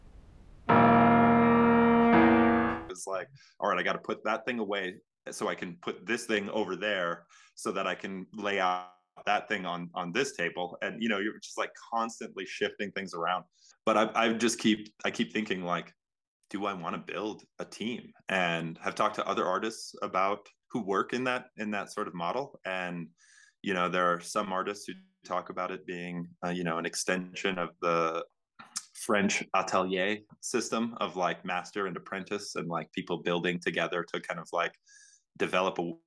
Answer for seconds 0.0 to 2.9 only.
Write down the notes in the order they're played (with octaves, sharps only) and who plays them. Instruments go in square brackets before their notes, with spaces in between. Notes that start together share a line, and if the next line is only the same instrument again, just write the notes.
[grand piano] E1 B1 [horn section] A#3
[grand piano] A1 E2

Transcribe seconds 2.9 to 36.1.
is like all right i got to put that thing away so i can put this thing over there so that i can lay out that thing on on this table. And you know you're just like constantly shifting things around. But i, I just keep i keep thinking like do i want to build a team? And have talked to other artists about who work in that in that sort of model. And you know there are some artists who talk about it being uh, you know an extension of the French atelier system of like master and apprentice and like people building together to kind of like develop a,